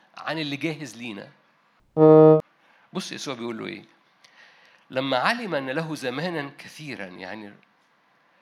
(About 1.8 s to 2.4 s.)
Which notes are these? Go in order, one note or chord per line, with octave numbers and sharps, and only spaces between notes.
D#3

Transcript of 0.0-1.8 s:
عن اللي جاهز لينا.